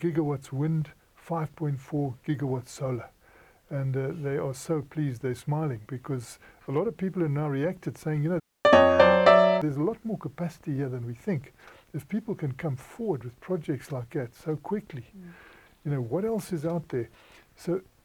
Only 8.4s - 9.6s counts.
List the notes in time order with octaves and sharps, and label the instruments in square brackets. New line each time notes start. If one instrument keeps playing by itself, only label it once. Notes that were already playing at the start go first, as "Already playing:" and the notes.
[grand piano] D5
F2 C#5 D#5
F#3 C5 D5
F#3 D5 E5